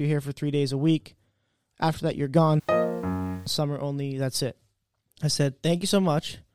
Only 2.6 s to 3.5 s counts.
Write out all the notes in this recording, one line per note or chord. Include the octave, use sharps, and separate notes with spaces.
F3 A#3 D#5
F#2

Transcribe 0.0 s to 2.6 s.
You're here for three days a week. After that, you're gone.